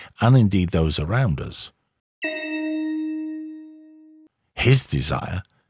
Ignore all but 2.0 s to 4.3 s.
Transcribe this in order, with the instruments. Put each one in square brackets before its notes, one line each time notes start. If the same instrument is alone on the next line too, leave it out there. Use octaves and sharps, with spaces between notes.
[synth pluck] D#4 A#6 E7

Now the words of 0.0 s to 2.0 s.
and indeed those around us,